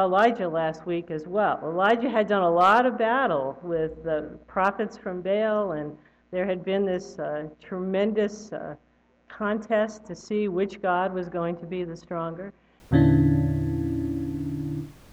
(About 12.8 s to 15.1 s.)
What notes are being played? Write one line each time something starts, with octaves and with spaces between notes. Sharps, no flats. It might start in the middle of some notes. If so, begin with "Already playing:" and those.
E2 A#2 D3 C#4 D4 E4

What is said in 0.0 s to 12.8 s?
Elijah last week as well. Elijah had done a lot of battle with the prophets from Baal, and there had been this uh, tremendous uh, contest to see which God was going to be the stronger.